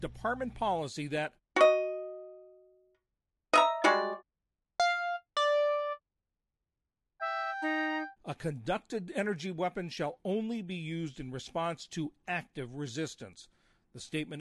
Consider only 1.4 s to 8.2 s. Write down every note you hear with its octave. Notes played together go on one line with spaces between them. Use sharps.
F#4 D#5
D#5 E5 A#5
G3 G#3 F#4 D5
F5
D5
E5 G5
D#4 A#5